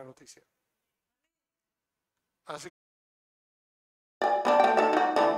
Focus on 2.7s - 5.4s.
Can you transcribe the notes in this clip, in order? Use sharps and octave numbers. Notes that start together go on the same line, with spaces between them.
D5 G#5
B3 C4 D4
A3 G5
D#4 A4 E5
D#4 F#4
D3 E3 A3